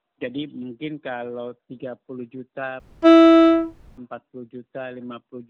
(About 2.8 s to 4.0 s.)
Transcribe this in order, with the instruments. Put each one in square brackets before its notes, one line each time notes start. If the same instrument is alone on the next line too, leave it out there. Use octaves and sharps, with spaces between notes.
[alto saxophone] E4